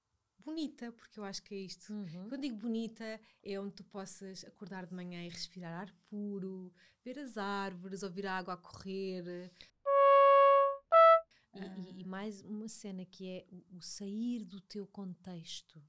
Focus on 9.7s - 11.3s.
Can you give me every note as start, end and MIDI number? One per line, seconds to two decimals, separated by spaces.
9.88 10.75 73
10.92 11.14 76